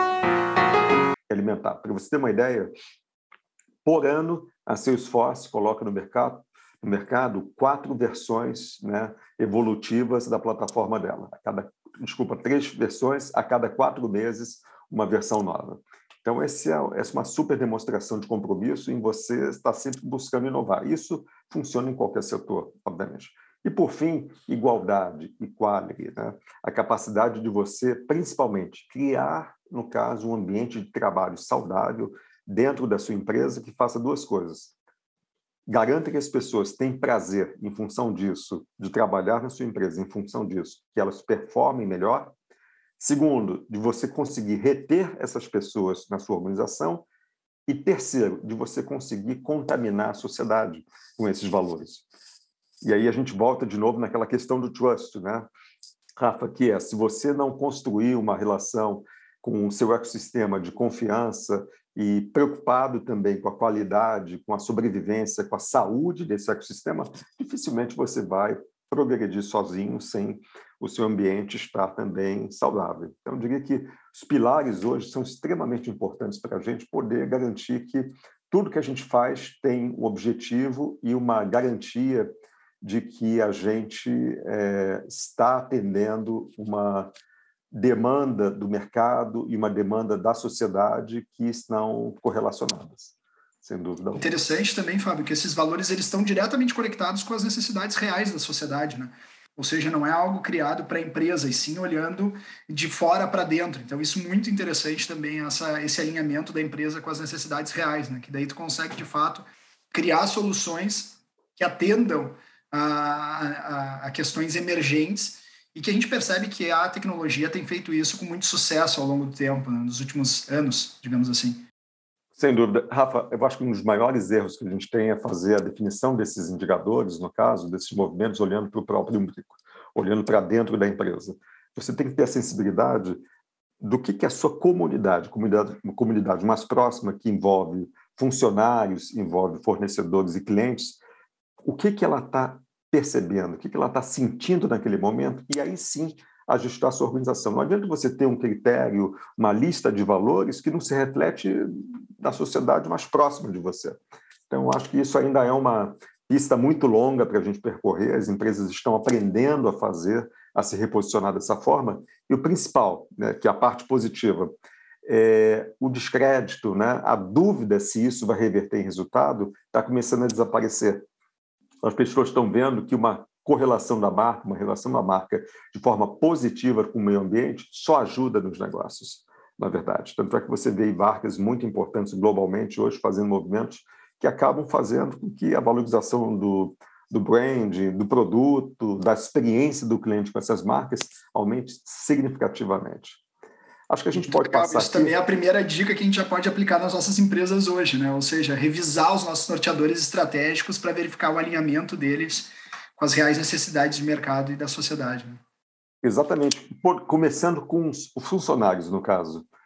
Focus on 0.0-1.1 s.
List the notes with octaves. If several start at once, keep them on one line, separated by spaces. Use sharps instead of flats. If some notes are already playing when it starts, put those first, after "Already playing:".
Already playing: F#4
A#2 F3
A#2 F3 F#4
G#4
C#3 F#3 G#4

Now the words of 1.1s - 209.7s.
em alimentar. Para você ter uma ideia, por ano, a Salesforce coloca no mercado, no mercado quatro versões né, evolutivas da plataforma dela. A cada, desculpa, três versões, a cada quatro meses, uma versão nova. Então, é, essa é uma super demonstração de compromisso em você estar sempre buscando inovar. Isso funciona em qualquer setor, obviamente. E, por fim, igualdade, equality, né? a capacidade de você, principalmente, criar, no caso, um ambiente de trabalho saudável dentro da sua empresa que faça duas coisas. Garanta que as pessoas têm prazer, em função disso, de trabalhar na sua empresa, em função disso, que elas performem melhor Segundo, de você conseguir reter essas pessoas na sua organização. E terceiro, de você conseguir contaminar a sociedade com esses valores. E aí a gente volta de novo naquela questão do trust, né? Rafa, que é, se você não construir uma relação com o seu ecossistema de confiança e preocupado também com a qualidade, com a sobrevivência, com a saúde desse ecossistema, dificilmente você vai progredir sozinho sem o seu ambiente estar também saudável. Então, eu diria que os pilares hoje são extremamente importantes para a gente poder garantir que tudo que a gente faz tem um objetivo e uma garantia de que a gente é, está atendendo uma demanda do mercado e uma demanda da sociedade que estão correlacionadas, sem dúvida. Interessante também, Fábio, que esses valores eles estão diretamente conectados com as necessidades reais da sociedade, né? Ou seja, não é algo criado para a empresa, e sim olhando de fora para dentro. Então, isso é muito interessante também, essa, esse alinhamento da empresa com as necessidades reais, né? Que daí tu consegue, de fato, criar soluções que atendam a, a, a questões emergentes e que a gente percebe que a tecnologia tem feito isso com muito sucesso ao longo do tempo, né, nos últimos anos, digamos assim. Sem dúvida. Rafa, eu acho que um dos maiores erros que a gente tem é fazer a definição desses indicadores, no caso, desses movimentos, olhando para o próprio umbigo, olhando para dentro da empresa. Você tem que ter a sensibilidade do que, que a sua comunidade, comunidade, uma comunidade mais próxima, que envolve funcionários, envolve fornecedores e clientes, o que, que ela está percebendo, o que ela está sentindo naquele momento, e aí sim ajustar a sua organização. Não adianta você ter um critério, uma lista de valores que não se reflete na sociedade mais próxima de você. Então, acho que isso ainda é uma pista muito longa para a gente percorrer, as empresas estão aprendendo a fazer, a se reposicionar dessa forma, e o principal, né, que é a parte positiva, é, o descrédito, né, a dúvida se isso vai reverter em resultado, está começando a desaparecer. As pessoas estão vendo que uma correlação da marca, uma relação da marca de forma positiva com o meio ambiente, só ajuda nos negócios, na verdade. Tanto é que você vê marcas muito importantes globalmente hoje fazendo movimentos que acabam fazendo com que a valorização do, do brand, do produto, da experiência do cliente com essas marcas aumente significativamente. Acho que a gente pode passar. Isso aqui... também é a primeira dica que a gente já pode aplicar nas nossas empresas hoje, né? Ou seja, revisar os nossos norteadores estratégicos para verificar o alinhamento deles com as reais necessidades do mercado e da sociedade. Né? Exatamente. Por, começando com os funcionários, no caso.